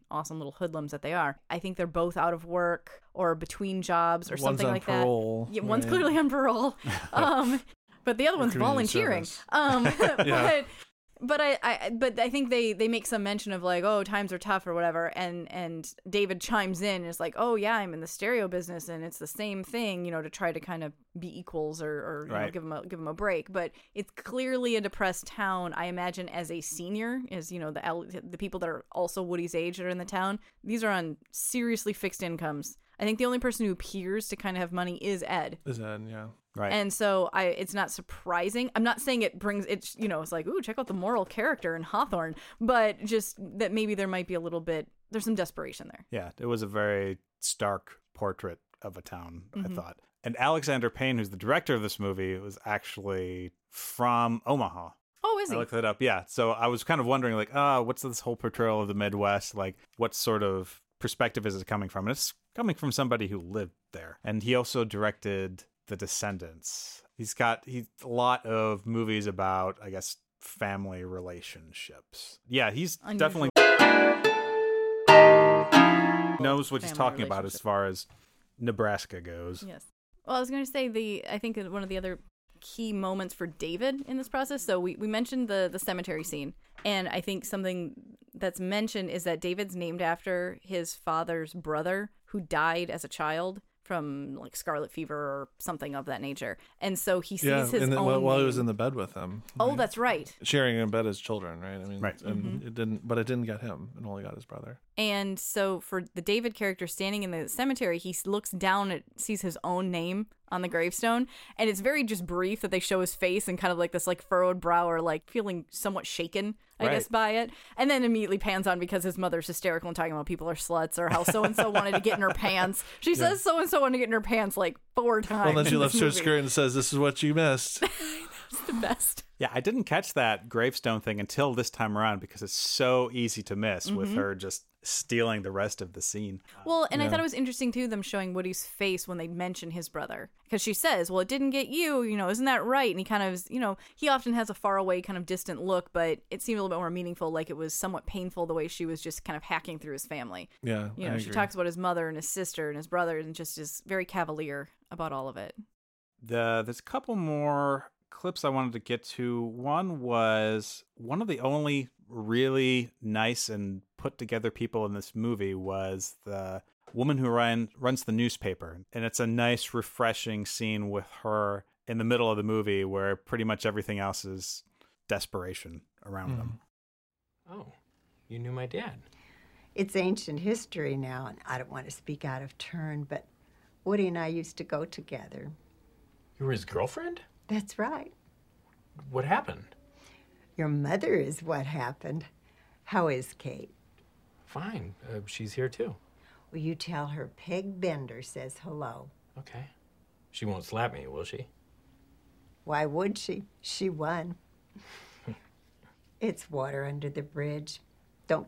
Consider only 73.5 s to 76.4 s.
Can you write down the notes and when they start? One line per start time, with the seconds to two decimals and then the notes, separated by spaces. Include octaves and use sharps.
73.56 F4 G#4 B4 C5 E5 F5
73.79 G#3 A#3 D4 E4 F#4 D5
74.24 A4
75.08 A2 D#3 G4 D#5 A5 A#5
75.72 F3 C4 C#4 D#4 E4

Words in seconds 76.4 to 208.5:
knows what he's talking about as far as Nebraska goes. Yes. Well, I was going to say the I think one of the other key moments for David in this process. So we, we mentioned the the cemetery scene, and I think something that's mentioned is that David's named after his father's brother who died as a child from like scarlet fever or something of that nature. And so he sees Yeah, his and then own while, while he was in the bed with them, Oh, that's right. sharing in bed as children, right? I mean, Right. and Mm-hmm. it didn't, but it didn't get him. It only got his brother. And so for the David character standing in the cemetery, he looks down at sees his own name on the gravestone, and it's very just brief that they show his face and kind of like this like furrowed brow or like feeling somewhat shaken, I Right. guess, by it. And then immediately pans on because his mother's hysterical and talking about people are sluts or how so and so wanted to get in her pants. She says so and so wanted to get in her pants like four times. Well, then she in lifts her movie. skirt and says, "This is what you missed." It's the best. Yeah, I didn't catch that gravestone thing until this time around because it's so easy to miss with Mm-hmm. her just stealing the rest of the scene. Well, and I thought it was interesting too them showing Woody's face when they mention his brother because she says, "Well, it didn't get you, you know, isn't that right?" And he kind of, you know, he often has a far away, kind of distant look, but it seemed a little bit more meaningful, like it was somewhat painful the way she was just kind of hacking through his family. Yeah, You know, I she agree. talks about his mother and his sister and his brother, and just is very cavalier about all of it. The there's a couple more clips I wanted to get to. One was one of the only really nice and put together people in this movie was the woman who run, runs the newspaper. And it's a nice, refreshing scene with her in the middle of the movie where pretty much everything else is desperation around hmm. them. Oh, you knew my dad. It's ancient history now, and I don't want to speak out of turn, but Woody and I used to go together. You were his girlfriend? That's right. What happened? Your mother is what happened. How is Kate? Fine. Uh, she's here too. Will you tell her Peg Bender says hello? Okay. She won't slap me, will she? Why would she? She won. it's water under the bridge. Don't